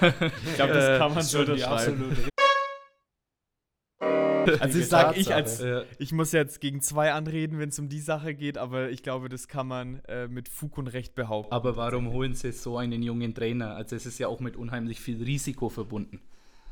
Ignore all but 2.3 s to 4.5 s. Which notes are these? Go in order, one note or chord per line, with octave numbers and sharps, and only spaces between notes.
C#5
D#3 G3 A#3 C#4 B4